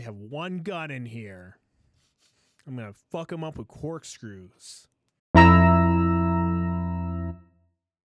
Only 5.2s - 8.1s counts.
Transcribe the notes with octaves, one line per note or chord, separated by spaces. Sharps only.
F2 E4 A#5 E6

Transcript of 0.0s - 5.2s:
have one gun in here. I'm gonna fuck them up with corkscrews.